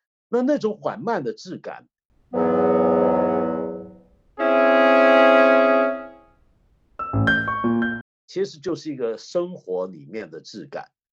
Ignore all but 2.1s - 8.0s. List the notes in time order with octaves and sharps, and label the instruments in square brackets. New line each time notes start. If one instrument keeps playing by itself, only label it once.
[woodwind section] E2 G#2 F#3 B3
[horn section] C4 C#4 E4 G#4
[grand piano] E6
A1
G6
C#6
A#2
G6